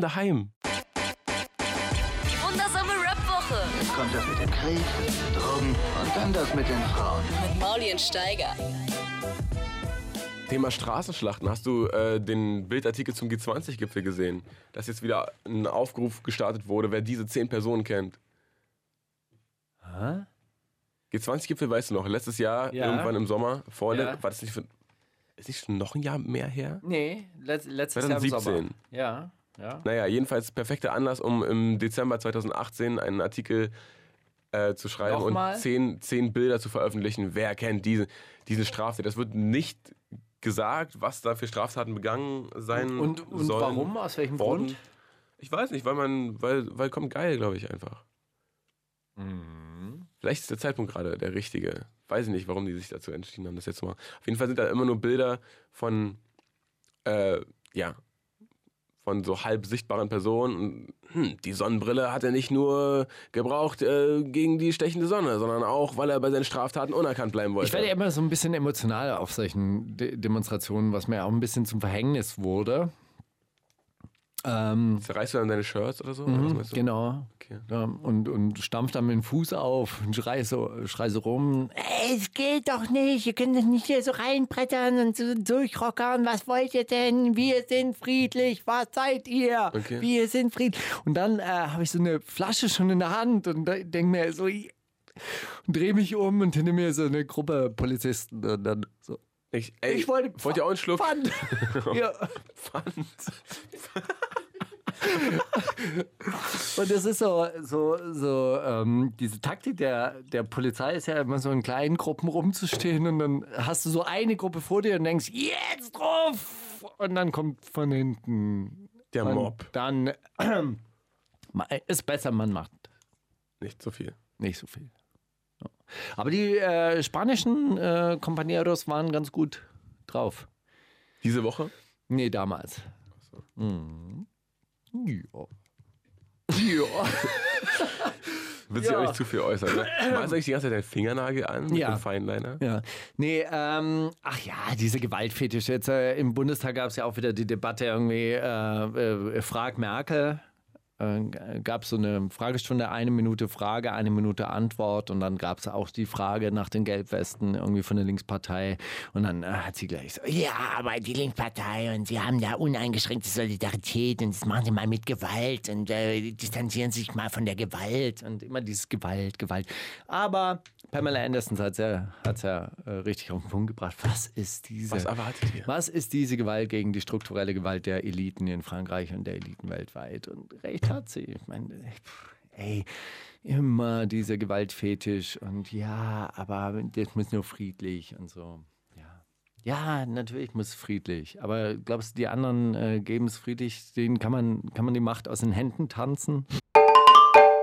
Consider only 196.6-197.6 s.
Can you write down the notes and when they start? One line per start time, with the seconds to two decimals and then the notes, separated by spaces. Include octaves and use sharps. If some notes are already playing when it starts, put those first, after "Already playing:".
196.75 A4 D5 G5 A5
196.88 A5
196.95 C6
197.07 C6
197.15 D6
197.34 A4 D5 G5 A5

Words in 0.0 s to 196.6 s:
daheim. Die wundersame Rap-Woche Jetzt kommt das mit dem Krieg, Drogen und dann das mit den Frauen. mit Maulien Steiger. Thema Straßenschlachten. Hast du äh, den Bildartikel zum G20-Gipfel gesehen? Dass jetzt wieder ein Aufruf gestartet wurde, wer diese zehn Personen kennt. Hä? G20-Gipfel weißt du noch, letztes Jahr, Ja. irgendwann im Sommer, vorle Ja. war das nicht, für, ist nicht schon noch ein Jahr mehr her? Nee, letzt, letztes Jahr im 2017. Sommer. Ja, ja. Naja, jedenfalls perfekter Anlass, um im Dezember 2018 einen Artikel äh, zu schreiben Nochmal? und zehn, zehn Bilder zu veröffentlichen. Wer kennt diese, diese Straftat? Das wird nicht gesagt, was da für Straftaten begangen sein Und, und sollen. warum? Aus welchem worden. Grund? Ich weiß nicht, weil man, weil, weil kommt geil, glaube ich einfach. Mhm. Vielleicht ist der Zeitpunkt gerade der richtige. Weiß ich nicht, warum die sich dazu entschieden haben, das jetzt zu machen. Auf jeden Fall sind da immer nur Bilder von, äh, ja, von so halb sichtbaren Personen. Hm, die Sonnenbrille hat er nicht nur gebraucht äh, gegen die stechende Sonne, sondern auch, weil er bei seinen Straftaten unerkannt bleiben wollte. Ich werde immer so ein bisschen emotional auf solchen De Demonstrationen, was mir auch ein bisschen zum Verhängnis wurde. Ähm, Zerreißt du dann deine Shirts oder so? Oder meinst du? genau. Okay. Ja, und, und stampft dann mit dem Fuß auf und schrei so, schrei so rum. Ey, es geht doch nicht. Ihr könnt nicht hier so reinbrettern und so durchrockern. Was wollt ihr denn? Wir sind friedlich. Was seid ihr? Okay. Wir sind friedlich. Und dann äh, habe ich so eine Flasche schon in der Hand und denke mir so, und drehe mich um und hinter mir so eine Gruppe Polizisten und dann so. Ich, ey, Ich wollte wollt ihr auch einen Schluck? Pfand. ja. Pfand. Und das ist so, so, so ähm, diese Taktik der, der Polizei ist ja immer so in kleinen Gruppen rumzustehen und dann hast du so eine Gruppe vor dir und denkst, jetzt drauf! Und dann kommt von hinten. Der Mob. Dann äh, ist besser, man macht Nicht so viel. nicht so viel. Ja. Aber die äh, spanischen äh, Compañeros waren ganz gut drauf. Diese Woche? Nee, damals. Mhm. Ja. Ja. Wird sich Ja. auch nicht zu viel äußern. Ne? Malst du eigentlich die ganze Zeit deinen Fingernagel an mit Ja. dem Feinliner? Ja, nee, ähm, ach ja, diese Gewaltfetisch. Jetzt äh, im Bundestag gab es ja auch wieder die Debatte irgendwie, äh, äh, frag Merkel. Äh, gab es so eine Fragestunde, eine Minute Frage, eine Minute Antwort und dann gab es auch die Frage nach den Gelbwesten irgendwie von der Linkspartei und dann äh, hat sie gleich so, ja, aber die Linkspartei und sie haben da uneingeschränkte Solidarität und das machen sie mal mit Gewalt und äh, distanzieren sich mal von der Gewalt und immer dieses Gewalt, Gewalt. Aber Pamela Anderson hat es ja, hat's ja äh, richtig auf den Punkt gebracht. Was ist diese... Was erwartet ihr? Was ist diese Gewalt gegen die strukturelle Gewalt der Eliten in Frankreich und der Eliten weltweit? Und recht hat sie. Ich meine, ey, immer dieser Gewaltfetisch und ja, aber das muss nur friedlich und so. Ja. Ja, natürlich muss es friedlich. Aber glaubst du, die anderen äh, geben es friedlich? Denen kann man, kann man die Macht aus den Händen tanzen?